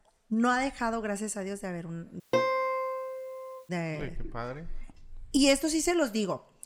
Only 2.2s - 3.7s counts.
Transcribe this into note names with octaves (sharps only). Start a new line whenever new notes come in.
C5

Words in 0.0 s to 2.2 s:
No ha dejado, gracias a Dios, de haber un...